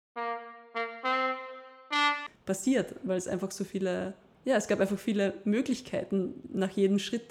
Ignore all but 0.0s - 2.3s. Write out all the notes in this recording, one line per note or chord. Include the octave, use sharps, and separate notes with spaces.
A#3
A#3
C4
D4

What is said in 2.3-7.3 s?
passiert, weil es einfach so viele, ja, es gab einfach viele Möglichkeiten nach jedem Schritt,